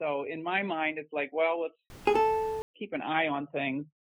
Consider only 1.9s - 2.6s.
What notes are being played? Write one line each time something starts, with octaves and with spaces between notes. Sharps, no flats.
G#4
A4